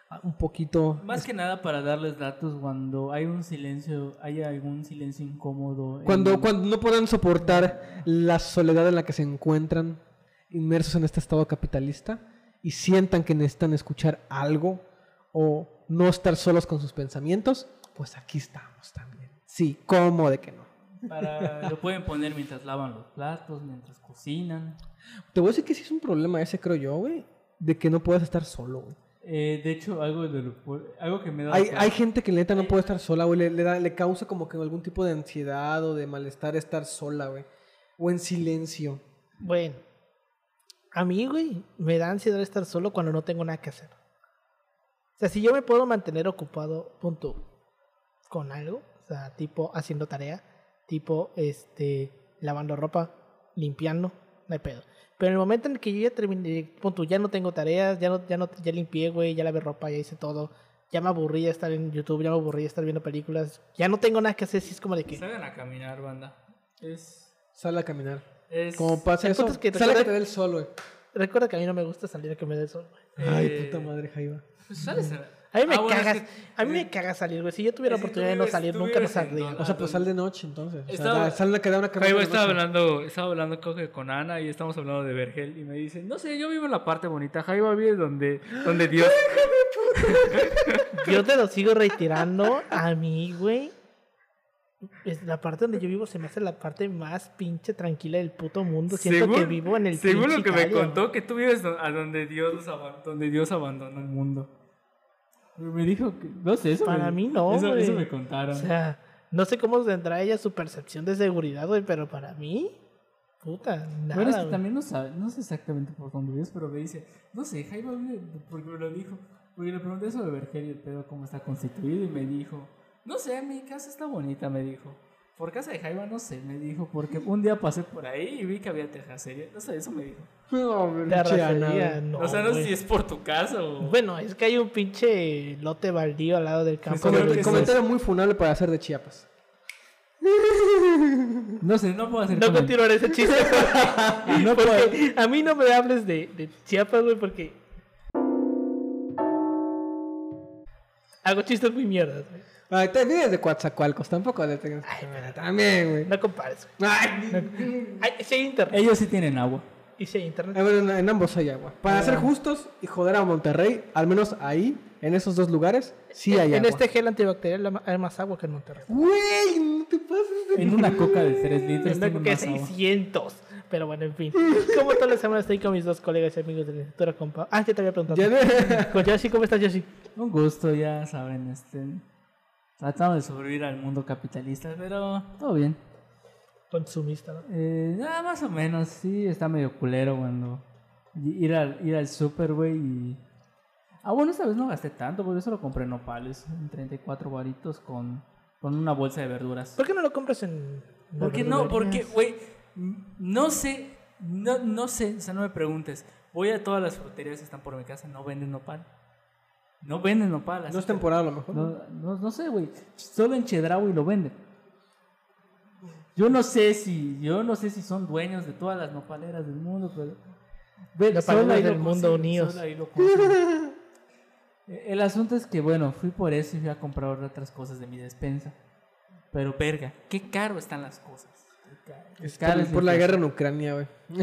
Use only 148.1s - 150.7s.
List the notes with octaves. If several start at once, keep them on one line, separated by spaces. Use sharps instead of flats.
C4 D4 E4 F4 A#4 B4
D#4 F#4 C#5 E5 A5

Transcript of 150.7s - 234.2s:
hago chistes muy mierdas, güey. Ay, te vives de Coatzacoalcos, tampoco tengas Ay, que También, güey. No compares, güey. Ay, Ay, sí hay internet. Ellos sí tienen agua. Y sí hay internet. A ver, en, en ambos hay agua. Para Ah. ser justos y joder a Monterrey, al menos ahí, en esos dos lugares, sí hay en agua. este gel antibacterial hay más agua que en Monterrey. Güey, no te pases de... En una coca de 3 litros Tendrá tiene que más agua. 600. Pero bueno, en fin. Como toda la semana estoy con mis dos colegas y amigos de la lectura compa. Ah, ya te había preguntado. Con Yoshi, ¿cómo estás, Yoshi? Un gusto, ya saben, este... Tratando de sobrevivir al mundo capitalista, pero todo bien. Consumista, ¿no? Eh, nada, más o menos, sí, está medio culero cuando ir al, ir al super, güey, y... Ah, bueno, esta vez no gasté tanto, porque eso lo compré en nopales, en 34 varitos con, con una bolsa de verduras. ¿Por qué no lo compras en.? ¿Por qué no? Porque, güey, no sé, no, no sé, o sea, no me preguntes. Voy a todas las fruterías que están por mi casa, no venden nopal. No venden nopal. así No es temporada a lo mejor. No, no, no sé, güey. Solo en Chedraui lo venden. Yo no sé si, yo no sé si son dueños de todas las nopaleras del mundo, pero. Ve, Nopaleras solo ahí del lo mundo consigo, unidos. solo ahí lo consigo. Eh, El asunto es que, bueno, fui por eso y fui a comprar otras cosas de mi despensa. Pero, verga, qué caro están las cosas. Es caro por, la guerra en Ucrania, güey.